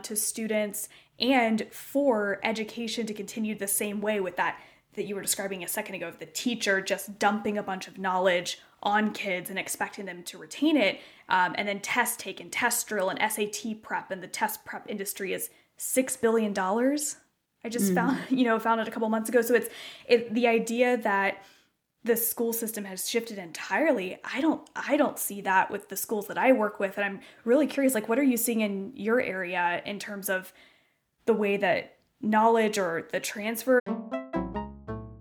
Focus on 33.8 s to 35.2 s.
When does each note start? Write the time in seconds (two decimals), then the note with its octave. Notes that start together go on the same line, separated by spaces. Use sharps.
33.86 G3 A3 A#3
34.12 C4 E5
34.33 A1 F#3 C4 E4 E5
34.53 C#2 G#3 A#5
34.87 B1 A2 A3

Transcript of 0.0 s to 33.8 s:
to students and for education to continue the same way with that that you were describing a second ago of the teacher just dumping a bunch of knowledge on kids and expecting them to retain it um, and then test take and test drill and sat prep and the test prep industry is six billion dollars i just mm. found you know found it a couple months ago so it's it, the idea that the school system has shifted entirely. I don't i don't see that with the schools that i work with and i'm really curious like what are you seeing in your area in terms of the way that knowledge or the transfer